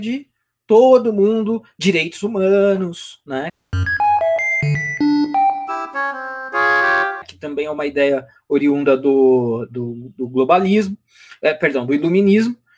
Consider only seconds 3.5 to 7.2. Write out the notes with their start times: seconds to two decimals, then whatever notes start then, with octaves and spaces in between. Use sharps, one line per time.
3.73 F#2
3.86 G#6
4.00 G#5
4.21 E5
4.39 C7
4.63 D3
4.75 B6
5.01 D4
5.34 G5
5.68 E4 G4 E6
5.94 C#4 C#5
6.12 C4
6.53 F4 G#4 C#5
6.82 G4